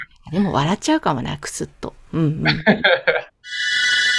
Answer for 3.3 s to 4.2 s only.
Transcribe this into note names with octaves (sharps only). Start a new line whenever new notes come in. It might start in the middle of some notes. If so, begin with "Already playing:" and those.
F#6 G#6 A6 B6